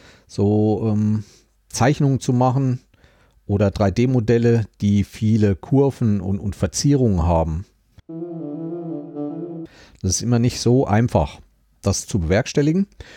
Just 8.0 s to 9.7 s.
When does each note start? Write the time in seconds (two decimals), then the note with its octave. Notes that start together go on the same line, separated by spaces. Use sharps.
8.09 E3
8.19 F3
8.30 E3
8.40 D3
8.55 E3
8.70 F3
8.80 E3
8.90 D3
9.15 D3
9.30 E3
9.40 F3
9.49 E3